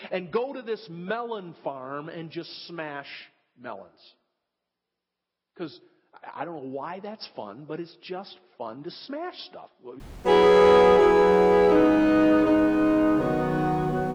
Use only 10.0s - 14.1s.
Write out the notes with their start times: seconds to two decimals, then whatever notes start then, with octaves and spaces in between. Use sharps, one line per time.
10.24 F#3 B3 E4 G#4
10.97 F#3 B3 E4 G#4
11.71 C#3 G#3 B3 D#4
12.44 C#3 G#3 B3 D#4
13.17 D#3 F#3 B3 F#4
13.91 D#3 F#3 B3 F#4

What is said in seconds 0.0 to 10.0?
and go to this melon farm and just smash melons. Because I don't know why that's fun, but it's just fun to smash stuff.